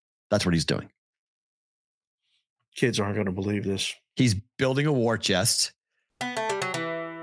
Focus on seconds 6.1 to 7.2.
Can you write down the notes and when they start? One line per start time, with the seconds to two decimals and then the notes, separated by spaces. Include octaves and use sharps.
6.21 B3
6.37 A3
6.49 G3
6.62 F#3
6.74 E3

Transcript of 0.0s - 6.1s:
That's what he's doing. Kids aren't going to believe this. He's building a war chest.